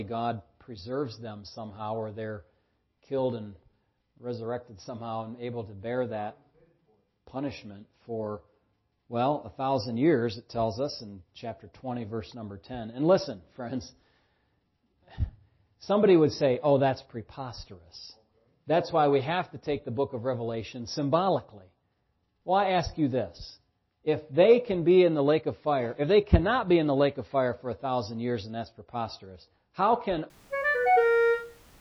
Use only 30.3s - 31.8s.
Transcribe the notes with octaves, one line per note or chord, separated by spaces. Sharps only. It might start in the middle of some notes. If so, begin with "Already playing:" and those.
C#5
D5
B4
F#5
A#4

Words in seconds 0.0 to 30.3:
God preserves them somehow, or they're killed and resurrected somehow, and able to bear that punishment for well, a thousand years, it tells us in chapter 20, verse number 10. And listen, friends, somebody would say, oh, that's preposterous. That's why we have to take the book of Revelation symbolically. Well, I ask you this. If they can be in the lake of fire, if they cannot be in the lake of fire for a thousand years, and that's preposterous, how can